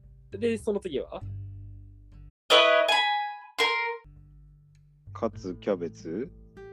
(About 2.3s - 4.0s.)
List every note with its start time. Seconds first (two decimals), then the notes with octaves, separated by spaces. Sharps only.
2.50 E4 B4 C#5 D#5
2.88 G#5 B5
3.59 A#4 C6